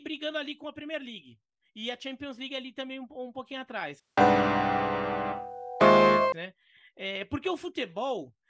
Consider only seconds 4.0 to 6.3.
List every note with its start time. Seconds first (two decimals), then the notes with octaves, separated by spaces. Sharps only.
4.17 C2 G#2 D4 B4 F#5 G5
5.81 D#2 G#3 F4 C5 D#5 E5 C#6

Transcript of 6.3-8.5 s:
né? É, porque o futebol